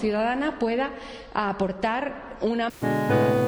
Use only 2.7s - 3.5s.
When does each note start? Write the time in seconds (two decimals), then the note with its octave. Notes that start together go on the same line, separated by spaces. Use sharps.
2.82 B2 D3 G#3
3.08 A2 C3 B3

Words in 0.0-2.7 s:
ciudadana pueda aportar una